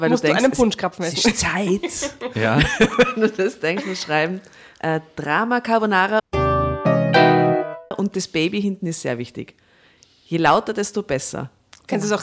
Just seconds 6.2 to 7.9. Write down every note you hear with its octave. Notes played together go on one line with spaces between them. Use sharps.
D#2 C3 D4 G4
C3 E3 G#3 C#4 D#5
D#3 D#4 F#4 B4 E5 G5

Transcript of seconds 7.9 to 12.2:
und das Baby hinten ist sehr wichtig. Je lauter, desto besser. Kannst du es auch